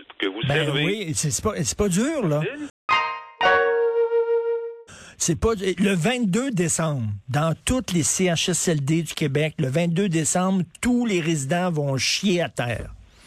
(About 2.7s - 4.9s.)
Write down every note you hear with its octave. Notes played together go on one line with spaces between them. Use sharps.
A#5 C6 D#6
A#4 C#5 F#5 A#5